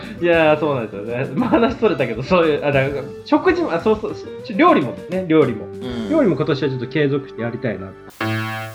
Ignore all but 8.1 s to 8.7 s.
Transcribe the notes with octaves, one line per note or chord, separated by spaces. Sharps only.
A2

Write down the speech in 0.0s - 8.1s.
い。いやそうなんですよね。まあ話それたけど、そういう、あ、だ食事も、あ、そうそう、料理もね、料理も、うん、料理も今年はちょっと継続してやりたいな。